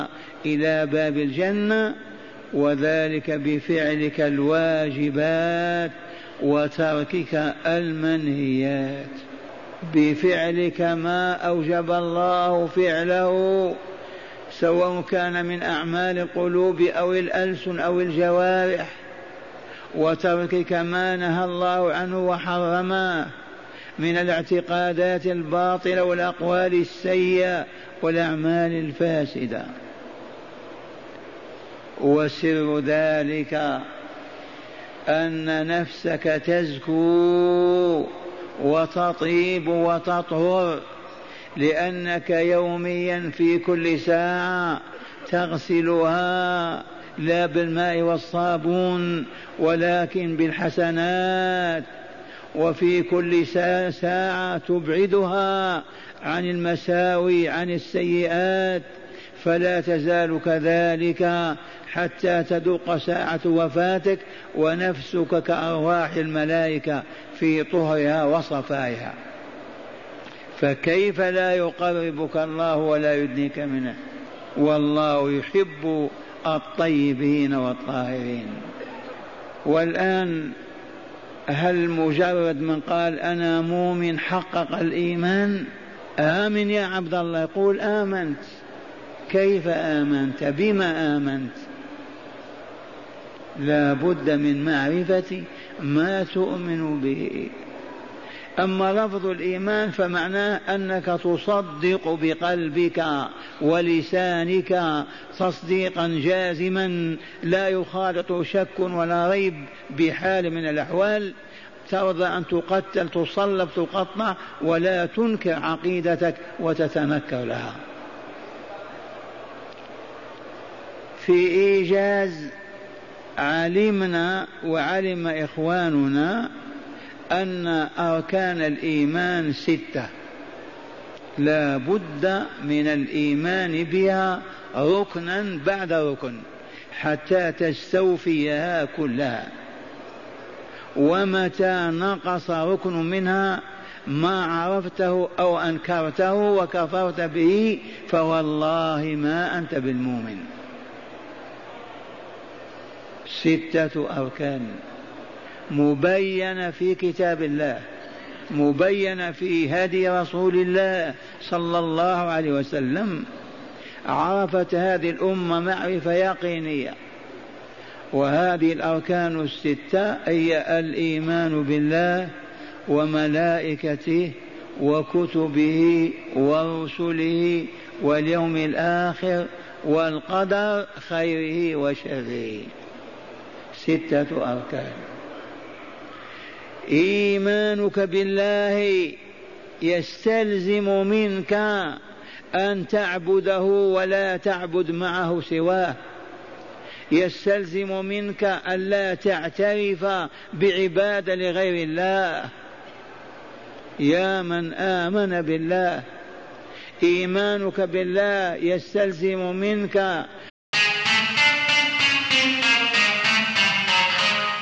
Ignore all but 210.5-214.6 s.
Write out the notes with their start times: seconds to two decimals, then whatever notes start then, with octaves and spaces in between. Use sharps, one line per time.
210.74 G#3
211.06 A3
211.38 D4
211.69 D4
212.00 C#4
212.31 C4
212.63 A#3
212.94 G#3
213.25 A3
213.57 G3
213.89 F#3
214.19 G#3